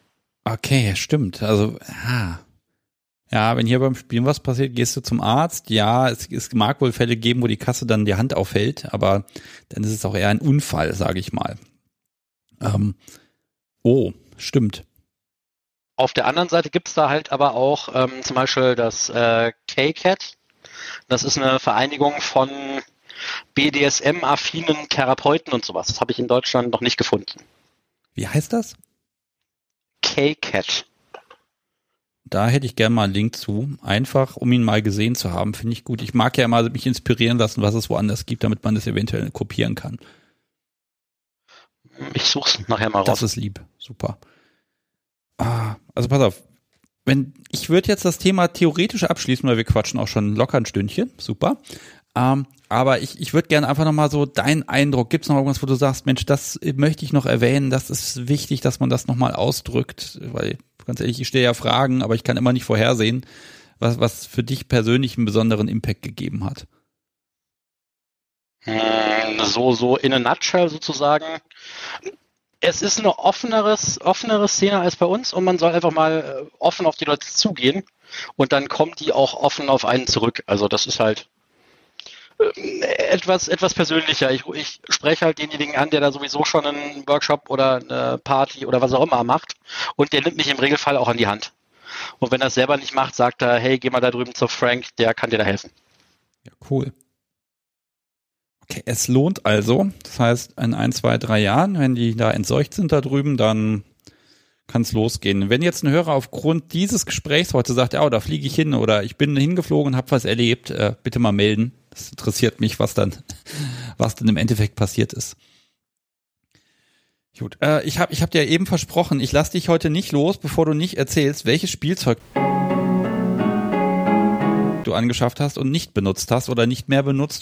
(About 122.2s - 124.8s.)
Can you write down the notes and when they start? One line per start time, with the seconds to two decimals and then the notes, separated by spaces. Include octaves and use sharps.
122.36 C#3 F#3 C#4 G#4
122.70 B2 F#3 C#4
123.04 B2 F#3 A3
123.38 A2 G#3 D#4 F#4
123.72 F#3 C#4 G#4
124.06 A2 G#3 C#4 E4 G#4
124.40 C#3 E3 G#3 D#4 F#4